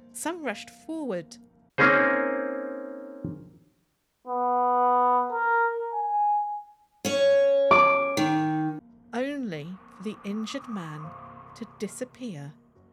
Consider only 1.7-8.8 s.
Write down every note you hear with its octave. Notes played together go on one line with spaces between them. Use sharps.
A#3 C4 C#4 D#4 G#4 C5
B3
A#4
G#5
C#4 C#5
D6
D#3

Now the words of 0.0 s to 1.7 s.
Some rushed forward,